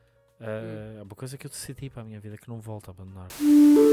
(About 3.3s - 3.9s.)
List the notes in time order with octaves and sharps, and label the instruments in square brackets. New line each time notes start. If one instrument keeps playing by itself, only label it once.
[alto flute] D4
A4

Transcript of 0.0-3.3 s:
É uma coisa que eu decidi para a minha vida que não volto a abandonar